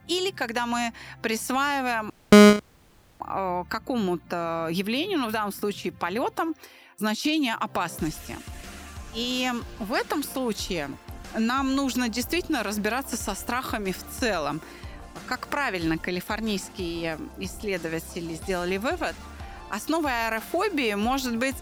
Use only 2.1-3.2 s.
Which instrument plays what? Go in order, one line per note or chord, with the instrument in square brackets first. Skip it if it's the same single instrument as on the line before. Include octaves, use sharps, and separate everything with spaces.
[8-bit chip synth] G#3